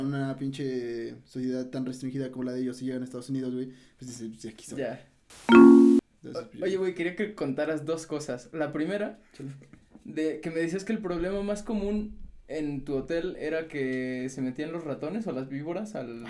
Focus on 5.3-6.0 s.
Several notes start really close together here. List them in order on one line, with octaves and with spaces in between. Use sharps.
A#3 F4 C#4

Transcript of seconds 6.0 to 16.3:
Entonces, pues, yo- Oye, güey, quería que contaras dos cosas. La primera, de que me decías que el problema más común en tu hotel era que se metían los ratones o las víboras a los